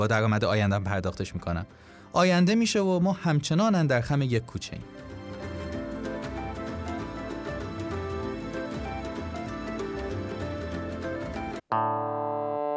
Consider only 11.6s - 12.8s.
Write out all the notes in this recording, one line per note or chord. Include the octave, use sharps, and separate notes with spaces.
A2 D3